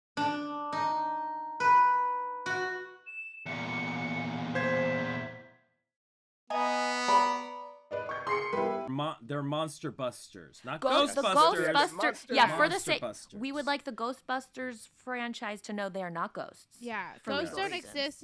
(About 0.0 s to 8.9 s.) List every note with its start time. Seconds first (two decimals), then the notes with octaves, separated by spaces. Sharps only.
0.17 D4
0.73 D#4
1.60 B4
2.46 F#4
3.07 E7
3.46 E2 A#2 C#7
4.55 C5 G#6 B6
6.50 B3 D#5 G#5 A#5
7.08 D5 A#5 B5
7.91 B4 D5 D#5
8.09 C#6 G6
8.27 G#4 C6 C7 C#7
8.53 G3 B3 E4 B4